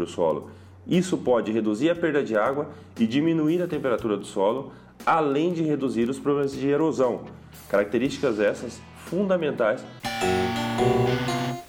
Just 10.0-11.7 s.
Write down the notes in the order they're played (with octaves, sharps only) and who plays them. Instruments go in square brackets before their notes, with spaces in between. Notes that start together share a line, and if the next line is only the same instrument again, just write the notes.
[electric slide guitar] A#2 G5 [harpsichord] D5
[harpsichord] F#2 E5
D4
C2 B2
[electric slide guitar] C3 B3
[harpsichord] F4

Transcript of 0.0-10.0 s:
o solo. Isso pode reduzir a perda de água e diminuir a temperatura do solo, além de reduzir os problemas de erosão. Características essas fundamentais